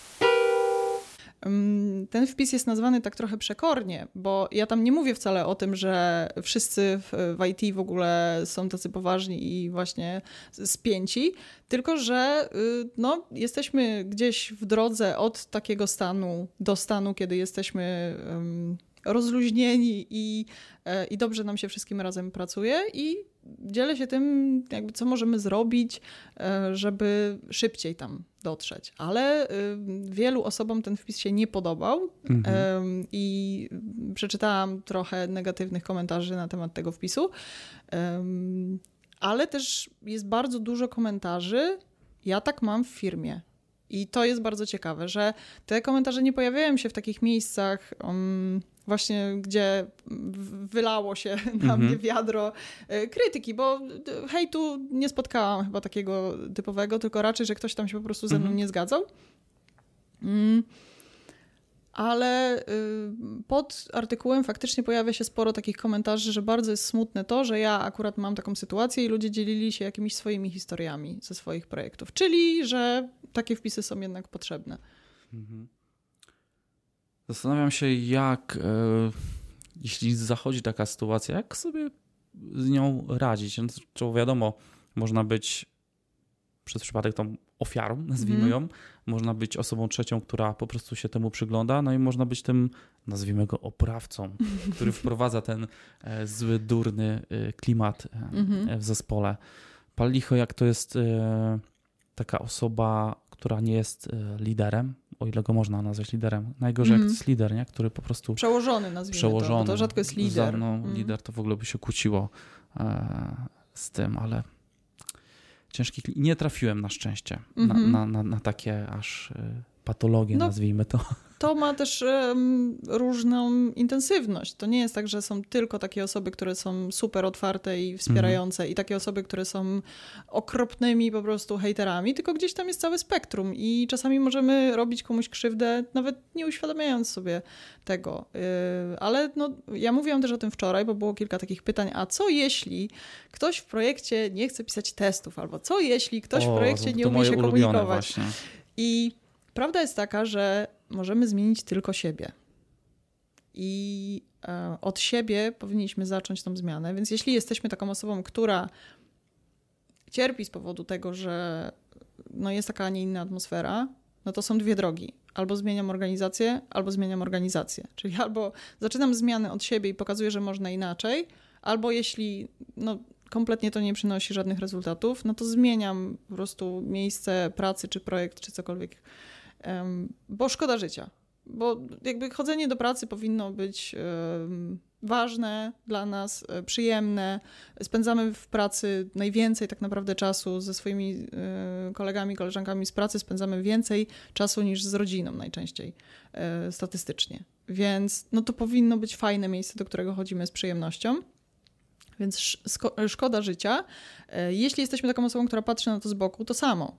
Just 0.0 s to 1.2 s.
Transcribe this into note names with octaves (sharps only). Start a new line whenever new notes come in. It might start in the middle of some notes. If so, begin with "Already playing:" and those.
G4 A#4 B4